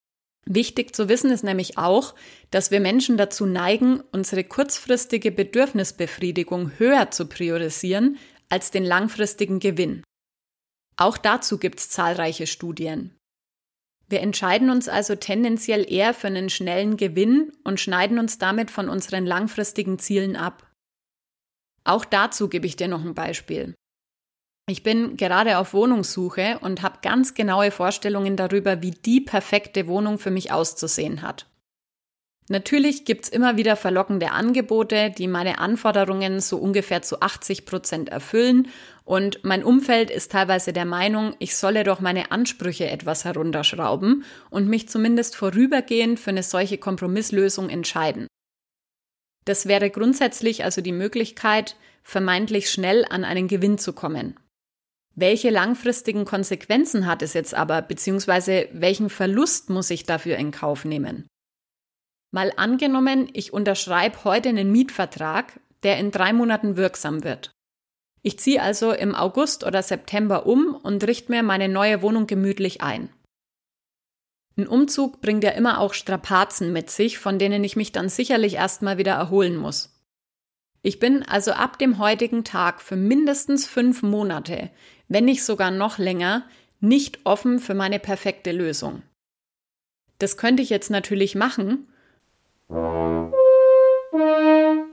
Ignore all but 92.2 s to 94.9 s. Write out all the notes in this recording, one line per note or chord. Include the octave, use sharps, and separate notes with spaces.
E2
C5
D#4